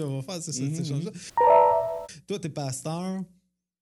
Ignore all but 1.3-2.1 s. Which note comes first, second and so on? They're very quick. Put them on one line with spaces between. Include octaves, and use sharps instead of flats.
A#5 B4 A5 D5 E5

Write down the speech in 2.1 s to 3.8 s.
Toi, t'es pasteur.